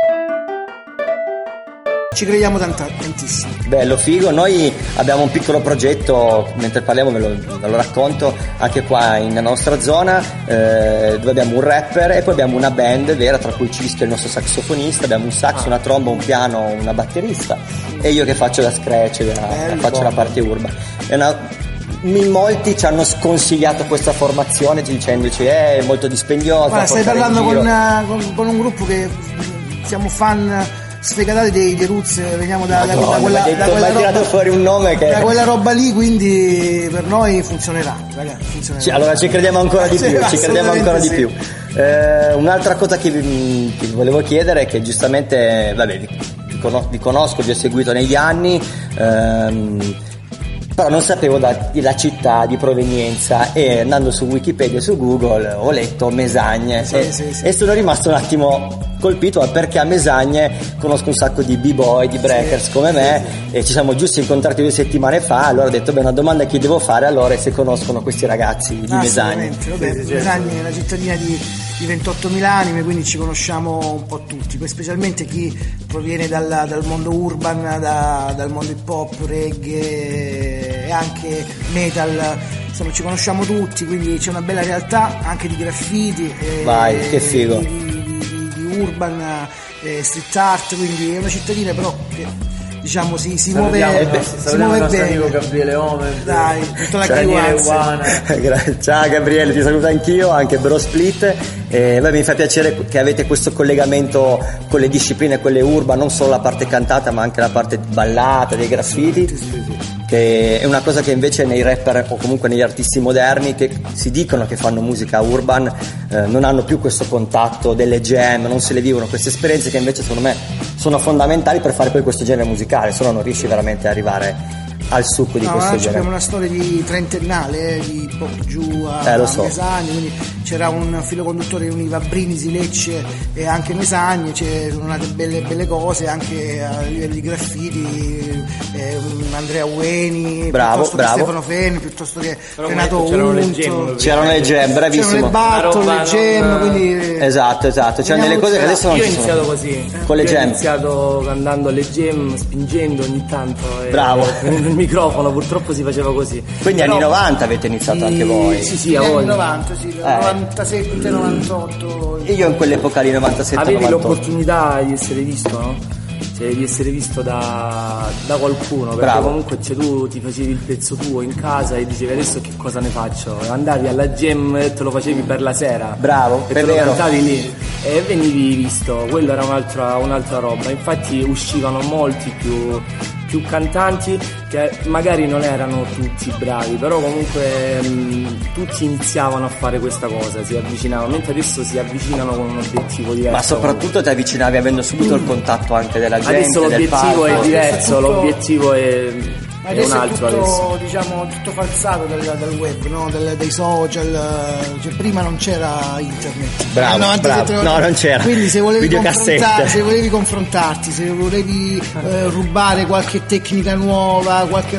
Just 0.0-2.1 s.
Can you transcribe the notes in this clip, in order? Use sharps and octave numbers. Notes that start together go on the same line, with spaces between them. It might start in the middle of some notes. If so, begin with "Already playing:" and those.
Already playing: E5
E4
D4
G4
A#4
D4
D5
D4 E5
G4
A#4
D4
A4 D5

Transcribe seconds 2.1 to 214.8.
ci crediamo tanta- tantissimo. Bello, figo. Noi abbiamo un piccolo progetto, mentre parliamo ve lo, ve lo racconto, anche qua in- nostra zona, eh, dove abbiamo un rapper e poi abbiamo una band vera, tra cui Cischio, il nostro sassofonista, abbiamo un sax, una tromba, un piano, una batterista e io che faccio la scratch, la- faccio la parte urba. È una- in molti ci hanno sconsigliato questa formazione dicendoci "Eh, è molto dispendiosa. Guarda, stai parlando con, giro". eh, con- con un gruppo che siamo fan sfegatati dei, dei Roots, veniamo da, da- da Madonna, quella, hai da detto- quella roba, fuori un nome che... da quella roba lì, quindi per noi funzionerà, ragazzi, funzionerà. Sì, allora ci crediamo ancora di Sì, più, ci crediamo ancora di assolutamente più. Eh, un'altra cosa che vi, che vi volevo chiedere è che giustamente, vabbè, vi, vi conosco, vi ho seguito negli anni, ehm, però non sapevo da- la città di provenienza e andando su Wikipedia e su Google ho letto Mesagne. Sì, e, sì, sì. e sono rimasto un attimo colpito perché a Mesagne conosco un sacco di b-boy, di breakers come me e ci siamo giusti incontrati due settimane fa allora ho detto beh una domanda che devo fare allora è se conoscono questi ragazzi di Mesagne. Vabbè, Mesagni è una cittadina di, di 28.000 anime, quindi ci conosciamo un po' tutti, poi specialmente chi proviene dal, dal mondo urban, da- dal mondo hip hop, reggae e anche metal, insomma ci conosciamo tutti, quindi c'è una bella realtà anche di graffiti, e Vai, che figo. di, di- di- di urban, eh, street art, quindi è una cittadina però che diciamo si, si muove, Salutiamo, si muove bene. amico Gabriele Omer. Dai, tutta la Daniele Ciao Gabriele, ti saluto anch'io, anche Bro Split. E beh, mi fa piacere che avete questo collegamento con le discipline, quelle urban, non solo la parte cantata ma anche la parte ballata, dei graffiti. Che è una cosa che invece nei rapper o comunque negli artisti moderni che si dicono che fanno musica urban eh, non hanno più questo contatto delle jam, non se le vivono queste esperienze che invece secondo me sono fondamentali per fare poi questo genere musicale, se no non riesci veramente ad arrivare al succo di No, questo genere. abbiamo una storia di trentennale, eh, di pop giù a Eh, so. Mesagni, quindi c'era un filo conduttore che univa Brindisi, Lecce e anche Mesagni, sono nate belle, belle cose anche a livello di graffiti, eh, Andrea Ueni, Bravo, piuttosto bravo. che Stefano Feni, piuttosto che Però Renato c'erano le Unto. gemme, C'erano le jam, bravissimo. C'erano le battle, le roba gem, non- quindi... Esatto, esatto, c'erano delle cose che adesso non Io ho ci sono. iniziato così. Con le Io jam. Ho iniziato andando alle gem, spingendo ogni tanto. e- Bravo. Microfono, purtroppo si faceva così. Quindi Però- anni 90 avete iniziato anche voi. Sì, sì, a negli anni voglia. 90, sì, Eh. 97, 98. E io in quell'epoca lì 97 Avevi 98. l'opportunità di essere visto, no? Cioè, di essere visto da, da qualcuno, perché Bravo. comunque cioè, tu ti facevi il pezzo tuo in casa e dicevi adesso che cosa ne faccio? Andavi alla gem e te lo facevi per la sera. Bravo, e te lo vero. cantavi lì e venivi visto, quello era un'altra, un'altra roba. Infatti uscivano molti più più cantanti che magari non erano tutti bravi, però comunque mh, tutti iniziavano a fare questa cosa, si avvicinavano, mentre adesso si avvicinano con un obiettivo diverso. Ma soprattutto ti avvicinavi avendo subito il contatto anche della gente. Adesso l'obiettivo è diverso, l'obiettivo è, Ma adesso un è tutto, adesso. diciamo, tutto falsato dal, dal web, no? Del- dei social, eh, cioè, prima non c'era internet. Bravo, 97 bravo. No, non c'era. Quindi se volevi, confrontar- se volevi confrontarti, se volevi eh, rubare qualche tecnica nuova, qualche